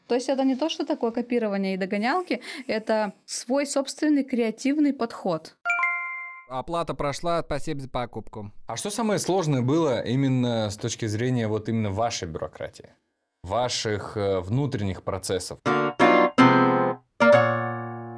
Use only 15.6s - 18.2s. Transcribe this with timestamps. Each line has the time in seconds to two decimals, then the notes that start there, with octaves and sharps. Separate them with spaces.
15.66 D3 A#3 F#4
16.00 F#3 G3 B3 D4 D#4 F4
16.38 C3 F3 G#3 B3 C4
17.20 A#3 D5
17.32 A#2 C#5 F#5